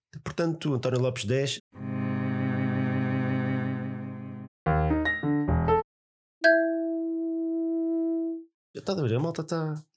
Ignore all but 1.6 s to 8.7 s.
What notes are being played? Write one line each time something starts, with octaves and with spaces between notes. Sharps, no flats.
G#2 C3
D#2
D#4
A#6
D3
E1
A4
E4 E5 G6 G#6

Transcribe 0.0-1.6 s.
portanto, o António Lopes 10.